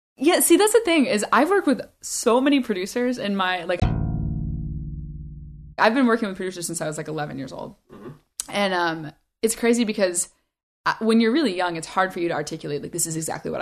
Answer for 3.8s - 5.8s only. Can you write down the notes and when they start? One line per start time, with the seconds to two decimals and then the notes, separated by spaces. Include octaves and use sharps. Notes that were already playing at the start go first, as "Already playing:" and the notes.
3.82 D1 A1 D#2